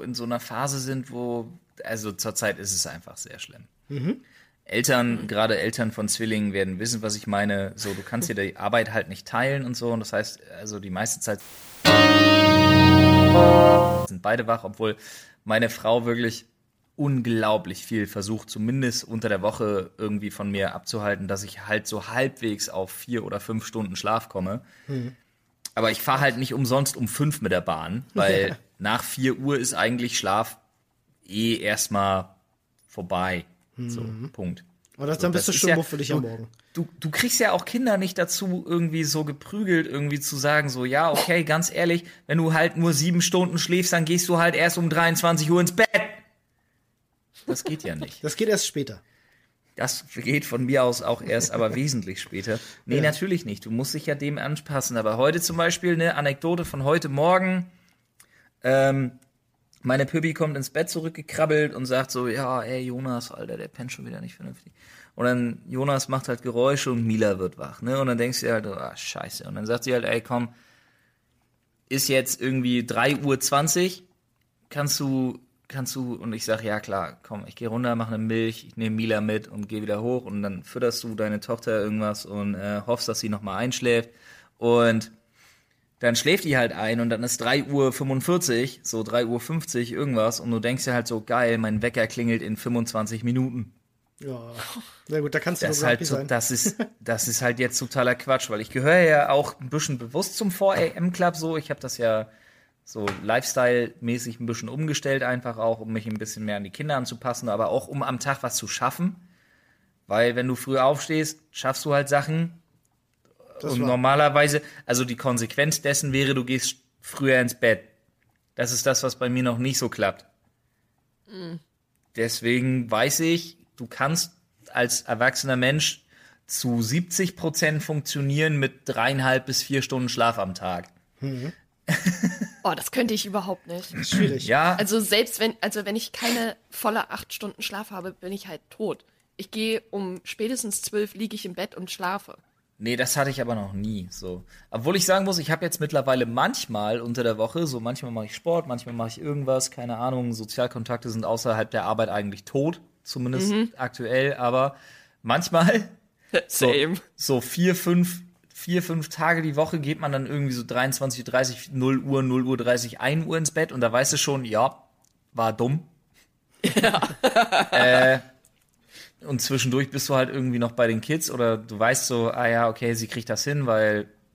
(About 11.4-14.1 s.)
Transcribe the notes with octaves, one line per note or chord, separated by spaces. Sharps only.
G#2 F#3 D4 D#4
F#2 C3
F3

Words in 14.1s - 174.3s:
sind beide wach, obwohl meine Frau wirklich unglaublich viel versucht, zumindest unter der Woche irgendwie von mir abzuhalten, dass ich halt so halbwegs auf vier oder fünf Stunden Schlaf komme. Aber ich fahre halt nicht umsonst um fünf mit der Bahn, weil nach vier Uhr ist eigentlich Schlaf eh erstmal vorbei. So, Punkt. Und das, So, dann bist das du schon ja- muffelig am Morgen. Du, du kriegst ja auch Kinder nicht dazu, irgendwie so geprügelt, irgendwie zu sagen, so, ja, okay, ganz ehrlich, wenn du halt nur sieben Stunden schläfst, dann gehst du halt erst um 23 Uhr ins Bett. Das geht ja nicht. Das geht erst später. Das geht von mir aus auch erst, aber wesentlich später. Nee, Ja. natürlich nicht. Du musst dich ja dem anpassen. Aber heute zum Beispiel eine Anekdote von heute Morgen. Ähm, meine Püppi kommt ins Bett zurückgekrabbelt und sagt so, ja, ey, Jonas, Alter, der pennt schon wieder nicht vernünftig. Und dann Jonas macht halt Geräusche und Mila wird wach, ne? Und dann denkst du dir halt, ah, scheiße. Und dann sagt sie halt, ey, komm, ist jetzt irgendwie 3.20 Uhr, kannst du, kannst du, und ich sag, ja klar, komm, ich gehe runter, mache eine Milch, ich nehme Mila mit und gehe wieder hoch und dann fütterst du deine Tochter irgendwas und äh, hoffst, dass sie nochmal einschläft. Und dann schläft die halt ein und dann ist 3.45 Uhr, so 3.50 Uhr irgendwas und du denkst dir halt so, geil, mein Wecker klingelt in 25 Minuten. Ja. Na gut, da kannst du Das halt so, sein. das ist, das ist halt jetzt totaler Quatsch, weil ich gehöre ja auch ein bisschen bewusst zum 4am Club so. Ich habe das ja so Lifestyle-mäßig ein bisschen umgestellt einfach auch, um mich ein bisschen mehr an die Kinder anzupassen, aber auch um am Tag was zu schaffen. Weil wenn du früh aufstehst, schaffst du halt Sachen, Das und normalerweise, also die Konsequenz dessen wäre, du gehst früher ins Bett. Das ist das, was bei mir noch nicht so klappt. Deswegen weiß ich, du kannst als erwachsener Mensch zu 70 Prozent funktionieren mit dreieinhalb bis vier Stunden Schlaf am Tag. Oh, das könnte ich überhaupt nicht. Schwierig. Ja, Also selbst wenn, also wenn ich keine volle acht Stunden Schlaf habe, bin ich halt tot. Ich gehe um spätestens zwölf liege ich im Bett und schlafe. Nee, das hatte ich aber noch nie so. Obwohl ich sagen muss, ich habe jetzt mittlerweile manchmal unter der Woche, so manchmal mache ich Sport, manchmal mache ich irgendwas, keine Ahnung, Sozialkontakte sind außerhalb der Arbeit eigentlich tot, zumindest aktuell, aber manchmal so, Same. so vier, fünf, vier, fünf Tage die Woche geht man dann irgendwie so 23, 30, 0 Uhr, 0 Uhr 30, 1 Uhr ins Bett und da weißt du schon, ja, war dumm. äh, und zwischendurch bist du halt irgendwie noch bei den Kids oder du weißt so, ah ja, okay, sie kriegt das hin, weil